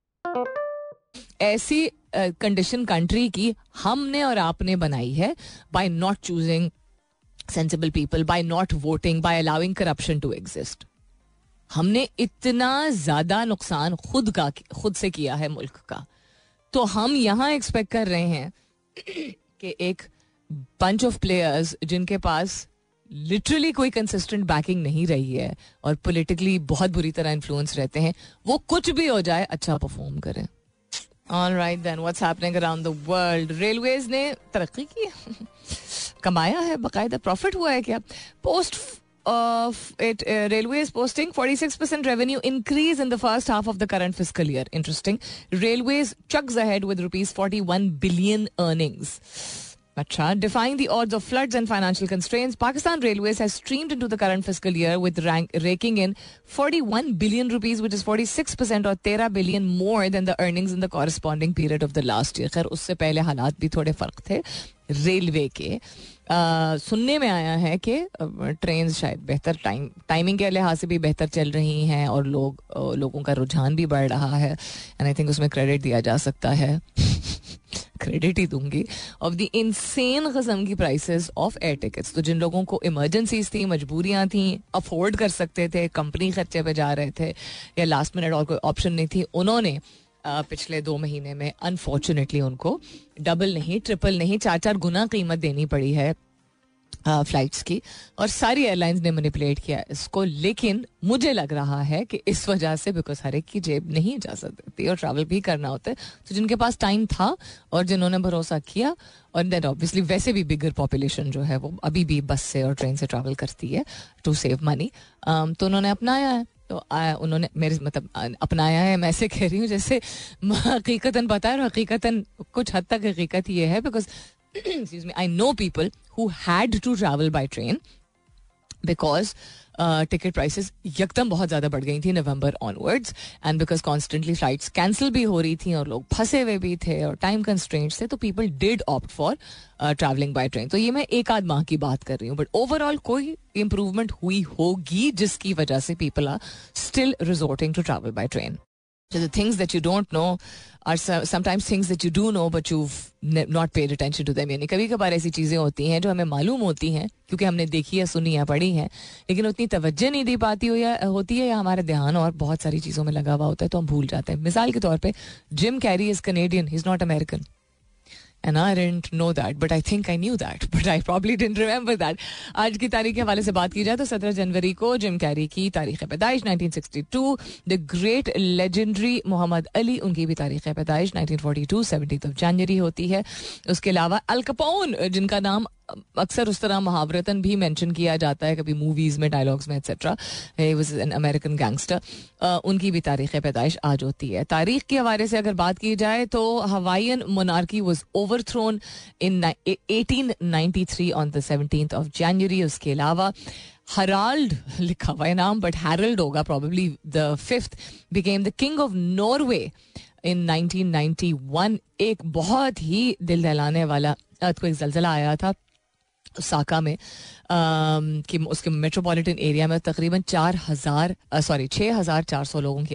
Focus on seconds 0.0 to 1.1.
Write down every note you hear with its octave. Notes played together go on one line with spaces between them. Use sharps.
F4
B3
C5
D5